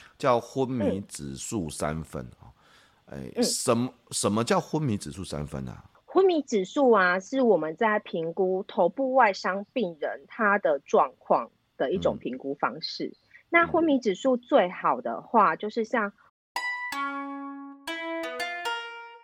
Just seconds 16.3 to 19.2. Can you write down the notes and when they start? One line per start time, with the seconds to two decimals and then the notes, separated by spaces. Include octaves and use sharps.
16.56 B5
16.92 C#4
17.87 E4
18.23 B3
18.40 F4
18.65 A#4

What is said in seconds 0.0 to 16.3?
叫昏迷指数三分啊，哎、嗯，什么什么叫昏迷指数三分啊？昏迷指数啊，是我们在评估头部外伤病人他的状况的一种评估方式。嗯、那昏迷指数最好的话，就是像。